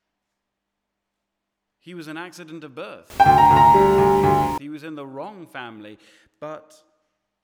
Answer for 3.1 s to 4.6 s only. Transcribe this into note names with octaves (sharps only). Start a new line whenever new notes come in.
G5
D2
A#5
D2
A#5
G3
D2
D2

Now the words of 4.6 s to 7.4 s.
He was in the wrong family. But,